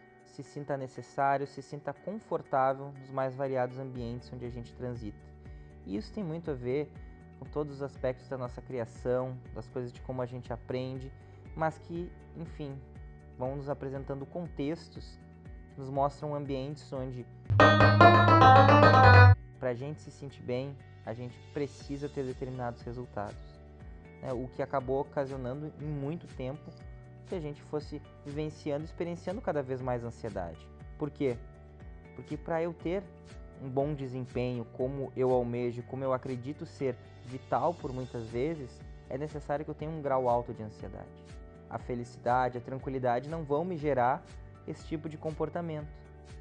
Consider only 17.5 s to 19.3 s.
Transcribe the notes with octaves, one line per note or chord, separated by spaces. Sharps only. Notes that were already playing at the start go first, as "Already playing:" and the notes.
Already playing: G#2
G#3 D#4
G#2 D#4
G#2 F4
F4
G#3
E4
G#2 C4
C#4
G#2
D4
E3 D#4
C4
G2 B3
B3